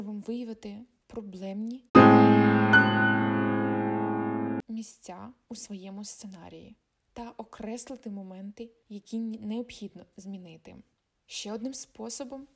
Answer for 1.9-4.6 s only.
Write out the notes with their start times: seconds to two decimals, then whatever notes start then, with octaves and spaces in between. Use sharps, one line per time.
1.95 A2 G#3 C4 D#6
2.73 F#6